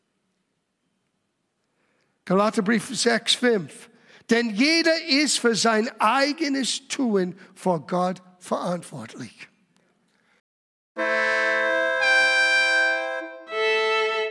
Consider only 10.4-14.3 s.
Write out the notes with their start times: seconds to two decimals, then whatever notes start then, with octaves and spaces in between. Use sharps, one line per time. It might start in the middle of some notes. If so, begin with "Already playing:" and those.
10.98 A3 E4 C5
12.02 G5
13.50 A4 E5